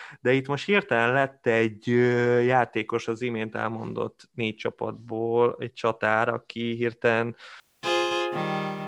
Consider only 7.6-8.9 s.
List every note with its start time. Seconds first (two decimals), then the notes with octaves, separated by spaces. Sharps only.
7.83 F4 G#4 C5
8.32 D#3 G3